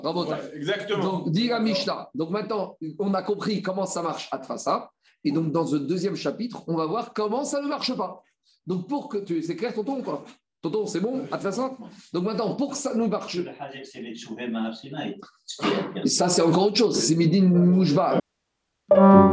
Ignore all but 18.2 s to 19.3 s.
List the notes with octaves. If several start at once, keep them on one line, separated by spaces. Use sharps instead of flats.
G3 C#5 D5
F#2